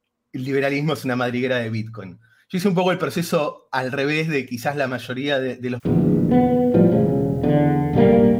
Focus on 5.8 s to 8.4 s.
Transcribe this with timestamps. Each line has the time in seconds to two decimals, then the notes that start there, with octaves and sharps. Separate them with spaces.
5.85 D1 A#1 E2
6.31 B3
6.74 A2 F3 G3
6.92 E1 C#3
7.43 E2 D3
7.93 F1 A#1 G3 A#3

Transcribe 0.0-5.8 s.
el liberalismo es una madriguera de Bitcoin. Yo hice un poco el proceso al revés de quizás la mayoría de, de los